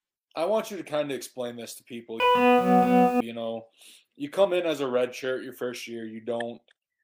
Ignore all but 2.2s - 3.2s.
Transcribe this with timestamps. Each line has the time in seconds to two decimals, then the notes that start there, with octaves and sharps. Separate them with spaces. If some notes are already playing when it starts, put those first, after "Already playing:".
Already playing: B4
2.35 B3
2.58 F#3
2.82 B3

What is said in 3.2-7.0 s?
You know, you come in as a red shirt your first year. You don't